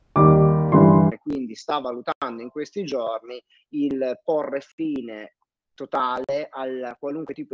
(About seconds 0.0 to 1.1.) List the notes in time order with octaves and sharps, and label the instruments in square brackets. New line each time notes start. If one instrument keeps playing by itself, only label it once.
[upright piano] D#2 D#3 G3 D6
G2 E3 G3 C6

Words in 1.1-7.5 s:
e quindi sta valutando in questi giorni il porre fine totale a qualunque tipo